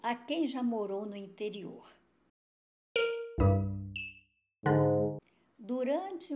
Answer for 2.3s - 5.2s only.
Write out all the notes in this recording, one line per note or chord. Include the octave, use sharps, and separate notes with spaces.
A#4
C2 G2
E7
G#2 D3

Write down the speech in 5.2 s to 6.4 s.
Durante